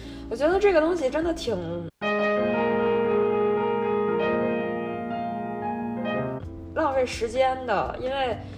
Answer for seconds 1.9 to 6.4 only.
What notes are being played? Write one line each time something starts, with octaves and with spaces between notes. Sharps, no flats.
G#3 D#5
G#3 D#5
A#2 C5
G#3 A#4
G#3
A#4
A#2
G#3 G#4
G#3
G#4
G#3
G#3 A#4
G#3
G#4
G#3
F3 A#4
D#5
A#2 C5
A#2 C5
A#2 F5
G#3
F5
A#2
A#2 F5
G#3
G#3
A#2 G#5
A#2
G#3 C5
D#5
C3 C5